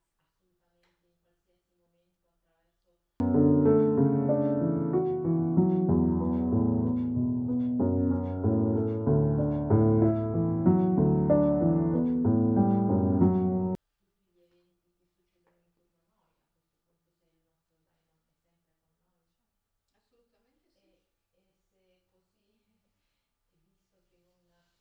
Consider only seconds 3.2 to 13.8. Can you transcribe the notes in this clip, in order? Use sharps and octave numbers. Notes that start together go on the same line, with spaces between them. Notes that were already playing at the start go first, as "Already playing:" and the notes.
Already playing: F#2 B3
D3
A3
C#3
D4
E3
F#4
E3
F#3
E2
B3
A2
B3
B2
B3
F#2
C#4
A2
A3
D2
D4
A2
E4
E3
F#3
D2
D4
E3
B3
A2
G3
F#2
F#3